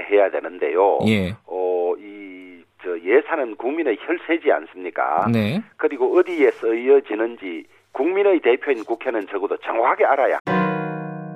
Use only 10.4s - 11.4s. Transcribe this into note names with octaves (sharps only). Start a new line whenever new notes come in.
D#3 F#3 F4 B4